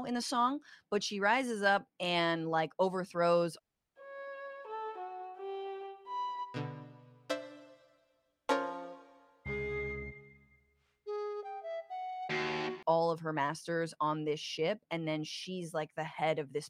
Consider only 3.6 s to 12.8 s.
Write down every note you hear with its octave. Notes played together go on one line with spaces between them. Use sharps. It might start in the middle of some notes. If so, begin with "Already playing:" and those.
C#5
A4
F#4
G4
B5
B2 D3
D4 C5 E5
F3 C#4 A#4 C#5
C#2 C3 G#3 G#4 C7
G#4
G5
E5
F#5
D#2 F#4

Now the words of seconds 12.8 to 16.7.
all of her masters on this ship and then she's like the head of this